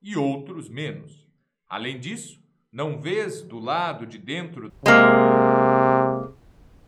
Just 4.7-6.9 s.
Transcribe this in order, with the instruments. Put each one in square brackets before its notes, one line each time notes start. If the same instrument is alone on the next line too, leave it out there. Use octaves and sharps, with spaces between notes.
[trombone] C3 [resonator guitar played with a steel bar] G#3 A#3